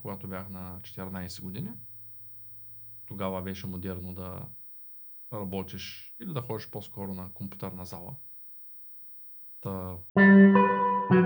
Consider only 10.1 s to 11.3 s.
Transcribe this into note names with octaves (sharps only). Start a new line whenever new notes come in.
G3
B4
F#3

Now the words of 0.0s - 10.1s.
когато бях на 14 години. Тогава беше модерно да работиш или да ходиш по-скоро на компютърна зала. Та,